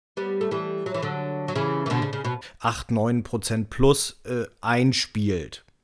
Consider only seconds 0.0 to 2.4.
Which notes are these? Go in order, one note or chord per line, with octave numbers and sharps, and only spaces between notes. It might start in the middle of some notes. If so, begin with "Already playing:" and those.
G3 B3
A3
E3 G3
F#3
E3
D3 F#3
F#3
C#3 E3
E3
B2 D3
C#3
C#3
B2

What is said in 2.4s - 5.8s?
8, 9% plus äh, einspielt.